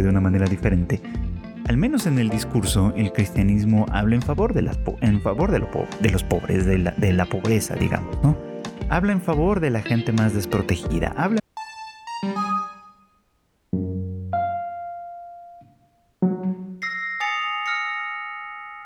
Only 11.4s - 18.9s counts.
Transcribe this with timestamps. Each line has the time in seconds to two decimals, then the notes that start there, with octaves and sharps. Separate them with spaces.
11.57 A5
12.07 A#5
12.23 G3
12.36 G#5 D#6
13.73 F#2
14.33 F5
16.22 F#3
16.82 E6 A#6 C7
17.20 G#5 D#6 A6 C#7 F7
17.66 E6 F6 A#6 C#7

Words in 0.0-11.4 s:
de una manera diferente, al menos en el discurso, el cristianismo habla en favor de, las, en favor de, de los pobres, de la, de la, pobreza, digamos, ¿no? Habla en favor de la gente más desprotegida, habla